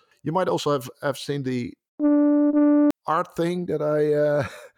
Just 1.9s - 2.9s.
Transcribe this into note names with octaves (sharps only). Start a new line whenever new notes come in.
D4
D4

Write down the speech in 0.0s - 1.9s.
You might also have have seen the